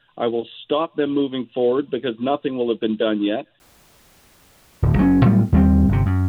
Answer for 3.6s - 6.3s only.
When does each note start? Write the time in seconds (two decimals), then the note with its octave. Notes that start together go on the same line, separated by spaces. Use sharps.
4.82 D1
4.97 F#1 F#3 C4 C#4
5.25 A2 F#3 G3 B3
5.52 D#2 G3 C4
5.89 G1 C3
6.06 F#2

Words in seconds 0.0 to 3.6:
I will stop them moving forward because nothing will have been done yet.